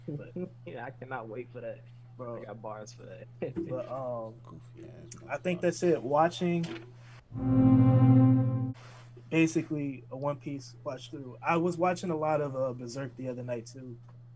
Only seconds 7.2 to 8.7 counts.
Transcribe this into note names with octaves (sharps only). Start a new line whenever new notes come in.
A1 B2 C4